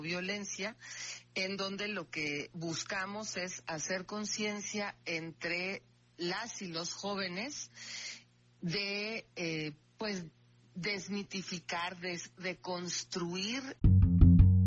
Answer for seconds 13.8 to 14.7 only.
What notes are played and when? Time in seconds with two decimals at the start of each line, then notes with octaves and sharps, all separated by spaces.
13.84 F#2
14.02 F2
14.21 F2
14.39 F#2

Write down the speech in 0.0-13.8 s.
Violencia, en donde lo que buscamos es hacer conciencia entre las y los jóvenes de pues desmitificar, de, construir